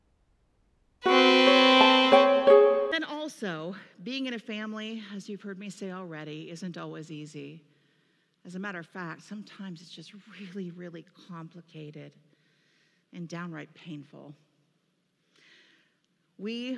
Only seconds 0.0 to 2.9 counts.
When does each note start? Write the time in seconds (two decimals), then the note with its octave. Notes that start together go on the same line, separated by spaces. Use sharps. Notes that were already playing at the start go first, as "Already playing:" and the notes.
1.06 C4 F#4 B4
1.47 C#5
1.81 A5
2.12 C#5 G5
2.47 G#4 C#5